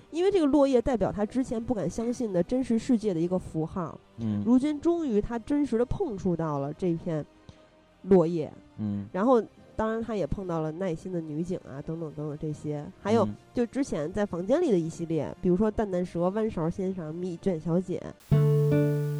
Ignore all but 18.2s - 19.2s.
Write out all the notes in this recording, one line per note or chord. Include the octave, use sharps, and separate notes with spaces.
D3 A3
D4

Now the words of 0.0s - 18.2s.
因为这个落叶代表他之前不敢相信的真实世界的一个符号，嗯。如今终于他真实的碰触到了这片落叶，嗯，然后。当然，他也碰到了耐心的女警啊，等等等等这些，还有嗯。就之前在房间里的一系列，比如说蛋蛋蛇、弯勺先生、蜜卷小姐，